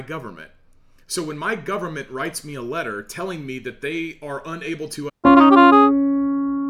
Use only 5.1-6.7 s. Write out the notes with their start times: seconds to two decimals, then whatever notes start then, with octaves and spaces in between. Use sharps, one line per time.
5.25 C#4 F4
5.36 F4
5.40 D#4
5.51 G4
5.56 F4
5.72 G#4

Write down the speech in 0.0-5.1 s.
government. So when my government writes me a letter telling me that they are unable to